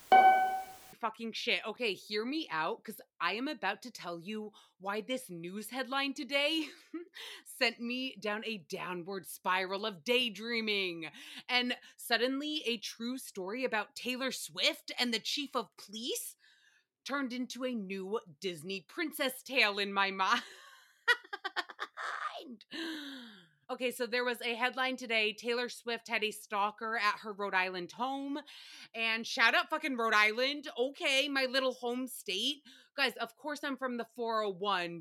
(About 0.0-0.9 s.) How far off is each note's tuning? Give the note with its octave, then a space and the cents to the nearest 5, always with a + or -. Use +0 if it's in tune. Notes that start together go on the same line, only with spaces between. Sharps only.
F#5 +40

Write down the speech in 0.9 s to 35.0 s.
fucking shit. Okay, hear me out because I am about to tell you why this news headline today sent me down a downward spiral of daydreaming. And suddenly, a true story about Taylor Swift and the chief of police turned into a new Disney princess tale in my mind. Okay, so there was a headline today. Taylor Swift had a stalker at her Rhode Island home. And shout out fucking Rhode Island. Okay, my little home state. Guys, of course I'm from the 401.